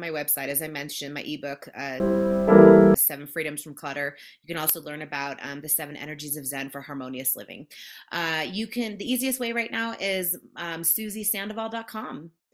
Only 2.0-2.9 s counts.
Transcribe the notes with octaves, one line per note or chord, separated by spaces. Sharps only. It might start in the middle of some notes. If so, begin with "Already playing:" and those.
Already playing: G3 C4 E4
E3 G3 A#3 E4 A4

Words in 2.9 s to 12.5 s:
Seven Freedoms from Clutter. You can also learn about um, the seven energies of Zen for harmonious living. Uh, you can the easiest way right now is um, SuzieSandoval.com.